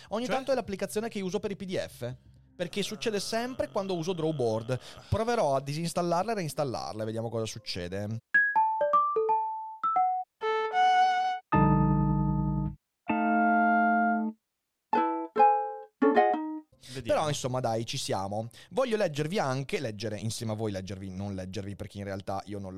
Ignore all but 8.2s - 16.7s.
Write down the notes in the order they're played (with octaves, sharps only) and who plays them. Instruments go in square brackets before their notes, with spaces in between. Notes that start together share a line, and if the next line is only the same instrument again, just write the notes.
[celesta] G#6
A5
D5
D6
A4
A5
E6
F#5
[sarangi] A4
F#5
[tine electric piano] A#1 D3 G3 D#4 A5 D#6
[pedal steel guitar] A3 D#4 A5 [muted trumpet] F5
[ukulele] E4 B4 A5
A4 C5 G#5
C#4 D4 A4
F4 G#4 D#5 F#5
D#4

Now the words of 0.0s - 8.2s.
Ogni cioè? tanto è l'applicazione che uso per i PDF. Perché succede sempre quando uso Drawboard. Proverò a disinstallarla e reinstallarla, vediamo cosa succede.